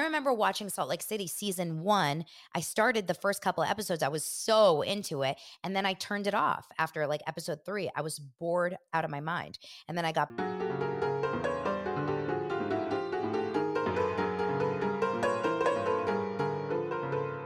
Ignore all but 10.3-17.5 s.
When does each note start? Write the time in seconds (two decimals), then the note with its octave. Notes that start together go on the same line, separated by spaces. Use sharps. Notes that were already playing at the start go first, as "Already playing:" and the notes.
Already playing: A#2
10.38 F#3 F#4 G#4
10.60 G4 A4
10.70 C#3
10.81 G#4 A#4
11.02 C#3 G#4 A#4
11.23 A#4 C5
11.33 E2
11.44 B4 C#5
11.65 G3 C5 D5
11.86 F#4 G#4
11.96 D3
12.08 G4 A4
12.28 F3 F#4 G#4
12.50 F4 G4
12.60 G#2
12.70 E4 F#4
12.91 F3 F4 G4
13.12 F#4 G#4
13.23 A2
13.33 G4 A4
13.54 D#3 G#4 A#4
13.75 A#4 C5
13.86 F#2
13.96 A4 B4
14.17 F#3 G#4 A#4
14.39 G#4 A#4
14.49 C#3
14.60 A4 B4
14.81 G3 G#4 A#4
15.02 A#4 C5
15.13 A#2
15.23 B4 C#5
15.44 E3 A#4 C5
15.61 C5
15.65 B4 C#5
15.76 G2
15.86 A4 B4
16.07 G3 G#4 A#4
16.39 D3 G#4 A#4
16.70 F3 A4 B4
16.91 A#4 C5
17.03 C#3
17.12 A4 B4